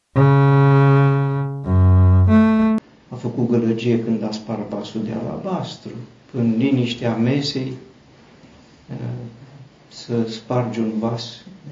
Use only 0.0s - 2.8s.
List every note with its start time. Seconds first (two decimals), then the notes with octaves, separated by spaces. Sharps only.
0.16 C#3
1.65 F#2
2.30 A3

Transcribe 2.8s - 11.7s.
a făcut gălăgie când a spart vasul de alabastru, în liniștea mesei, să spargi un vas.